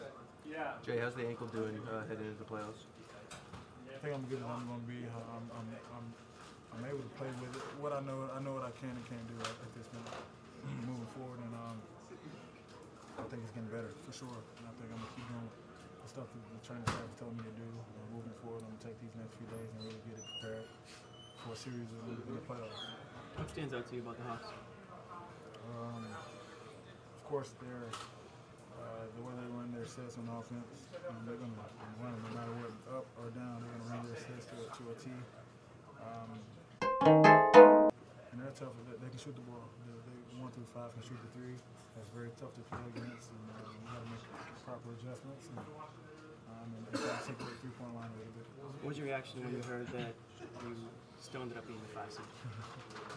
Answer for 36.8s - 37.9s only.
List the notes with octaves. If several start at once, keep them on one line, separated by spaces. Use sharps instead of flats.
C5
D#3 C#4
G#4 A4 C5 E5
G#3 A3 B3 D#4 F4 B4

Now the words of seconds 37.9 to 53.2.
and they're tough. They, they can shoot the ball. They, they one through five can shoot the three. That's very tough to play against, and uh, we got to make proper adjustments and, um, and, and try to take the three-point line a little bit. What was your reaction when you heard that you still ended up being the five seed?